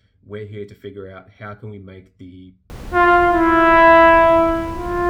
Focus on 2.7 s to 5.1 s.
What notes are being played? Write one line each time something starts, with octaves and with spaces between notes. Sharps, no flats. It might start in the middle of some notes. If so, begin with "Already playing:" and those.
F4
E4
F4